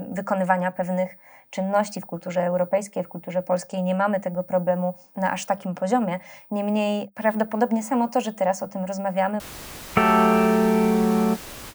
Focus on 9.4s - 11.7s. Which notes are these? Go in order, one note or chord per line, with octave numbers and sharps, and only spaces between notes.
F#3 A3 G4 A4